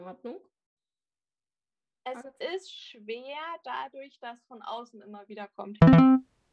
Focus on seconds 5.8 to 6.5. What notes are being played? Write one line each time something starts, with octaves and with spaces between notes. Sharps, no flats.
E3
C4
E3
C4